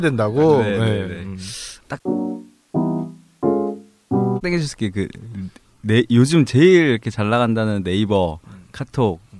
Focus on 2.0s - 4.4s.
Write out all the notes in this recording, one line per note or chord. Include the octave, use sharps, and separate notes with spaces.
F#3 A#3 D4 F#4
E3 G3 B3 D#4 G4
G#3 C#4 F4 A4
B2 G3 B3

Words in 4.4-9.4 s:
땡겨주실 게 그, 네, 요즘 제일 이렇게 잘 나간다는 네이버, 카톡에